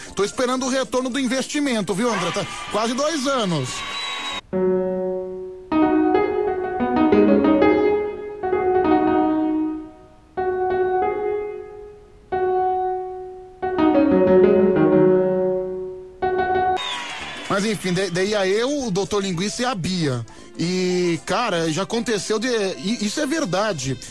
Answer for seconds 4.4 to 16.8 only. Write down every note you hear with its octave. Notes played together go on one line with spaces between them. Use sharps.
F#3
D#4
F#4
G#4
F#4
F#4
B3
D#4
G#3
C#4
D#4
G#4
F#4
G#4
F#4
F#4
D#4
F#4
D#4
F#4
F#4
G#4
F#4
F#4
D#4
C#4
F#3
F#3
G#3
F#3
D#3
F#3
F#4
F#4
F#4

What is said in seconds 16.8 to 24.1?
Mas enfim, da- daí ia eu, o doutor Linguiça e a Bia. E, cara, já aconteceu de. Isso é verdade.